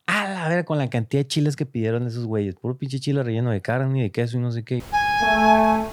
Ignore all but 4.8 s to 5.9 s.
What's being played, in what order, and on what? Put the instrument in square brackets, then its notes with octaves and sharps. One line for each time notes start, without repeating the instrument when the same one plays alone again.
[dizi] G#5
[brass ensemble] A3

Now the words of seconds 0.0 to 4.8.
A la ver con la cantidad de chiles que pidieron esos güeyes. Puro pinche chile relleno de carne y de queso y no sé qué.